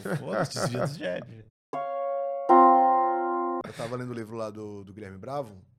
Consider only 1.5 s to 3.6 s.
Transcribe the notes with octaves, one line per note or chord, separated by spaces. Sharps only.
C#5 F5
C4 F4 A#5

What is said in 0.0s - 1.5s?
Foda-se, desvio dos jab.